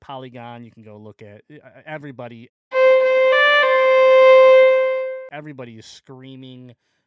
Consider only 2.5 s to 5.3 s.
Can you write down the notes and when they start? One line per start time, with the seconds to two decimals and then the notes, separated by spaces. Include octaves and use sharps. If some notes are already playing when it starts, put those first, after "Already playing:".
2.72 C5
3.02 C5
3.32 D5
3.62 C5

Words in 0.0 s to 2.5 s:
Polygon, you can go look at everybody.